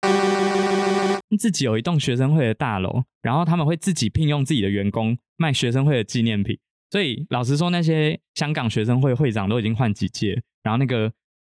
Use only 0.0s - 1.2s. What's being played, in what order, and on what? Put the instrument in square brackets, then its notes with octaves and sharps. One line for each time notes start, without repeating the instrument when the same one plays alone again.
[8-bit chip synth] G3 F#4 G4